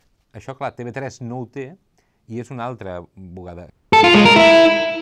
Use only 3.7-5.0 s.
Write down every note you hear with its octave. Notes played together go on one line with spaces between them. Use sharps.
A4
F4
G#3
A#4
E4